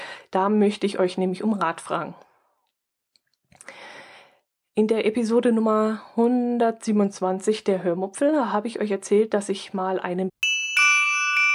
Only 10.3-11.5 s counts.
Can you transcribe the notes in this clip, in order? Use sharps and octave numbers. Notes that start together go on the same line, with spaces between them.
E7 F#7
D6 F#6 D7 E7
D7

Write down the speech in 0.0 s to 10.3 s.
Da möchte ich euch nämlich um Rat fragen. In der Episode Nummer 127 der Hörmupfel habe ich euch erzählt, dass ich mal einen